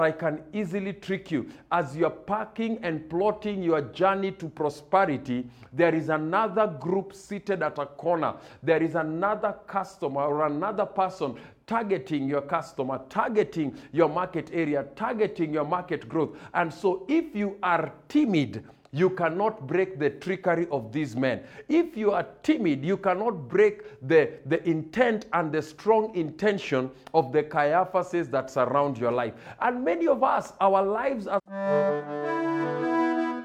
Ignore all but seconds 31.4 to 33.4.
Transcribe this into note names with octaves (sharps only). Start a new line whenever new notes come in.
G3
D3
D3
D3
E4
D3
B3
E4
B3
E4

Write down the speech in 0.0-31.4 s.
I can easily trick you. As you're packing and plotting your journey to prosperity, there is another group seated at a corner. There is another customer or another person targeting your customer, targeting your market area, targeting your market growth. And so if you are timid, you cannot break the trickery of these men. If you are timid, you cannot break the, the intent and the strong intention of the Caiaphases that surround your life. And many of us, our lives are